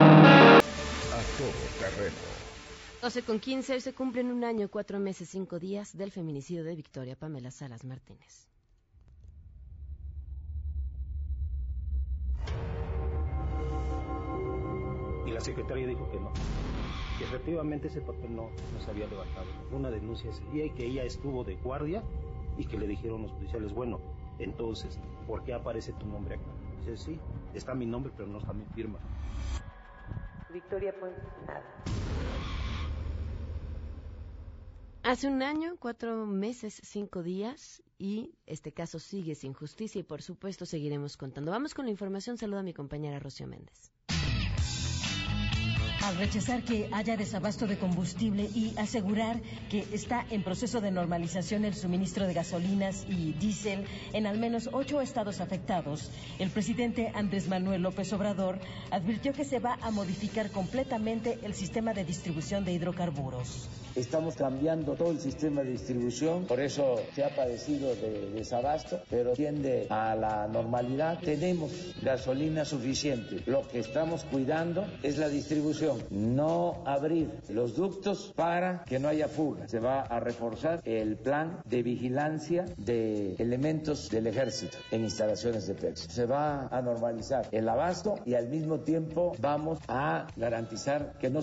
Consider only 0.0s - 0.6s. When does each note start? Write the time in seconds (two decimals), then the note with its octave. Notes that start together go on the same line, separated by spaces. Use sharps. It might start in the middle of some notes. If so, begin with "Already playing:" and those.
Already playing: G2 D#3
0.24 C#4
0.40 D#3 G3 A#3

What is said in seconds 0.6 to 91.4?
A todo terreno 12 con 15, hoy se cumplen un año, cuatro meses, cinco días del feminicidio de Victoria Pamela Salas Martínez. Y la secretaria dijo que no, que efectivamente ese papel no, no se había levantado. Una denuncia ese día y que ella estuvo de guardia y que le dijeron los policiales, bueno, entonces, ¿por qué aparece tu nombre acá? Dice, sí, está mi nombre, pero no está mi firma. Victoria fue nada. Hace un año, cuatro meses, cinco días y este caso sigue sin justicia y por supuesto seguiremos contando. Vamos con la información. Saluda a mi compañera Rocío Méndez. Al rechazar que haya desabasto de combustible y asegurar que está en proceso de normalización el suministro de gasolinas y diésel en al menos ocho estados afectados, el presidente Andrés Manuel López Obrador advirtió que se va a modificar completamente el sistema de distribución de hidrocarburos. Estamos cambiando todo el sistema de distribución, por eso se ha padecido de desabasto, pero tiende a la normalidad. Tenemos gasolina suficiente. Lo que estamos cuidando es la distribución, no abrir los ductos para que no haya fuga. Se va a reforzar el plan de vigilancia de elementos del ejército en instalaciones de Pemex. Se va a normalizar el abasto y al mismo tiempo vamos a garantizar que no